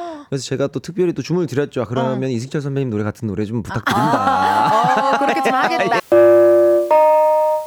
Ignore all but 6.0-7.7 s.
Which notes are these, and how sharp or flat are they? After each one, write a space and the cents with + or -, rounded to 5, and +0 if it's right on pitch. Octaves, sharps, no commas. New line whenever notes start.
F4 +0 D5 +0
D#5 -20 A#5 +0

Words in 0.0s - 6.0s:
그래서 제가 또 특별히 또 주문을 드렸죠. 아, 그러면 이승철 선배님 노래 같은 노래 좀 부탁드린다. 어, 그렇게 좀 하겠다.